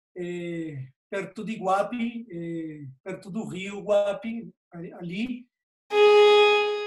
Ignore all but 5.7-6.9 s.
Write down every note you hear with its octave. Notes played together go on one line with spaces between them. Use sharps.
G#4